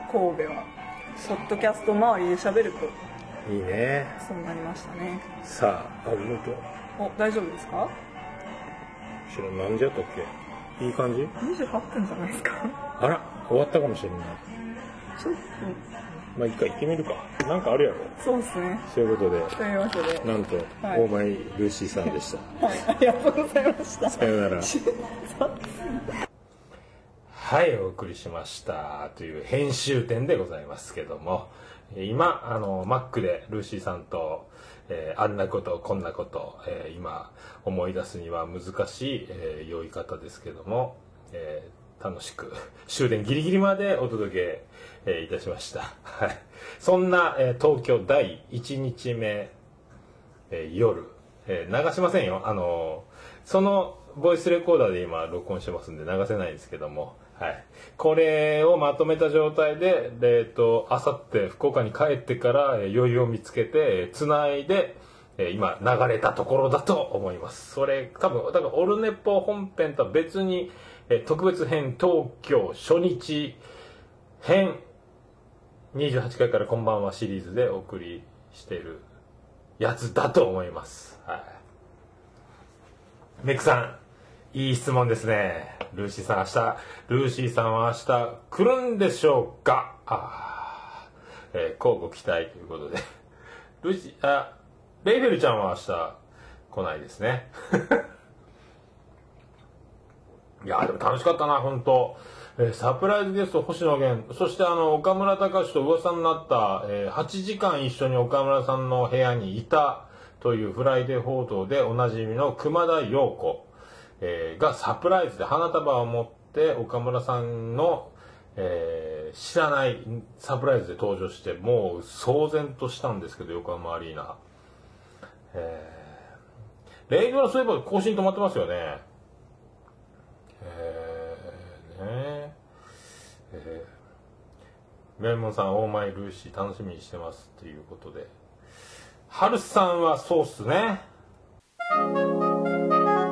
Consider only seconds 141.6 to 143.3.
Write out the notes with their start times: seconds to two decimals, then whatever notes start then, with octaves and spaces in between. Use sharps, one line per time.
141.80 F5
141.90 F3 G#3 C#4 F4 D#5
142.15 C#5
142.40 D#5
142.65 F5
142.90 D#5
143.05 G#4
143.15 F#4